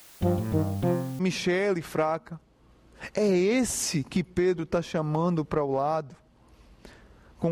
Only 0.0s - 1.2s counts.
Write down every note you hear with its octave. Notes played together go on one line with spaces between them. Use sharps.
G2 F3
A2
G2 D#3
C3 F3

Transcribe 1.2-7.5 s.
Michele fraca. É esse que Pedro está chamando para o lado, com